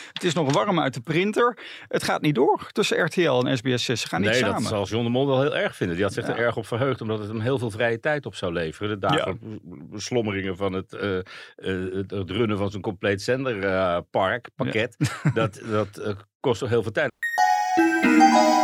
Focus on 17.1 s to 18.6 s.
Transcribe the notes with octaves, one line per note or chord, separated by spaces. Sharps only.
A#6
F#5 G#5
E4 G6
A#3 B3 D#4 E4 C7
G5
D#5 F#5 G#5 B5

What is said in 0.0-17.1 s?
Het is nog warm uit de printer. Het gaat niet door tussen RTL en SBS 6. Ze gaan niet nee, samen. dat zal John de Mol wel heel erg vinden. Die had zich Ja. er erg op verheugd, omdat het hem heel veel vrije tijd op zou leveren. De dagen slommeringen van het, het, het runnen van zo'n compleet zenderpark, pakket. Dat, dat eh, kost toch heel veel tijd.